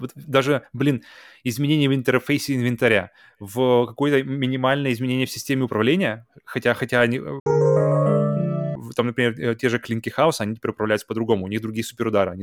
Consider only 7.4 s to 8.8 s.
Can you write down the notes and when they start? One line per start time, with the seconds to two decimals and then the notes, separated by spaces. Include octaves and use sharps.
7.46 D3 G#4 A#4
7.61 A#4 C5
7.76 D3 C#5 D#5
7.91 C#5 D#5
8.06 G#3 D5 E5
8.37 F3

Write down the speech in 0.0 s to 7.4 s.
даже, блин, изменения в интерфейсе инвентаря, в какое-то минимальное изменение в системе управления, хотя, хотя они,